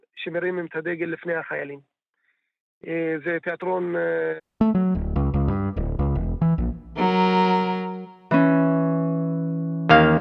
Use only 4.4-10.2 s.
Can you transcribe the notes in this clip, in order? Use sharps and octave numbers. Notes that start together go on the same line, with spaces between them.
A3
F#3
D1
C#2
C#2
G2
D1
C#2
E1
E3
A#1
F#3 A#4
E3 C#4
D#2 A#3 F5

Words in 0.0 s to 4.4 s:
שמרימים את הדגל לפני החיילים. זה תיאטרון